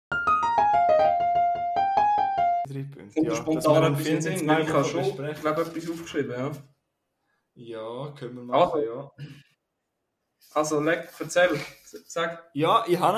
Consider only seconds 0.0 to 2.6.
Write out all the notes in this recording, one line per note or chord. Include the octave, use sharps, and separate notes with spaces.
F6
D#6
A#5
G#5
F5
D#5
G5
F5
F5
F5
F5
G5
G#5
G5
F5